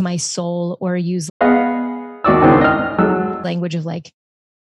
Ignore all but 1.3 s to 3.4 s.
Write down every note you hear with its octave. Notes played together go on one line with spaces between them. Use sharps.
B3 G#4 D#5 F5 F#5
D#2 F#4 D5 E6
G#1 C#2 D#3 C4 D4 E4
D#5 F6
F#3 G#3 A4 E6